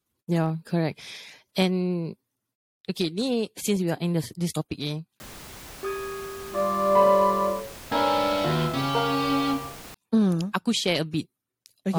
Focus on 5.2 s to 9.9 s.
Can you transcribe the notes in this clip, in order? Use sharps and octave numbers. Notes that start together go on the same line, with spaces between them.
G4 D#6 G#6
G3 F4 D5
A4 C#5 B5
D4 A#4 B4 C#5 E5 G#5
D#2 F4 F#4 B4
C#3 C#4 G4
A#4 F5